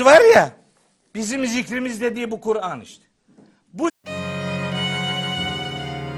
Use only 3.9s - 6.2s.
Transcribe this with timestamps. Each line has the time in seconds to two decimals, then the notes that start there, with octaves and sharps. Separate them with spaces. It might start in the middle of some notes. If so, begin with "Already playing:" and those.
4.06 F#2 C#3 F3 D#5
4.74 F#5
5.42 D#2 C#3 F3
5.77 F5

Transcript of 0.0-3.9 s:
var ya, bizim zikrimiz dediği bu Kur'an işte. Bu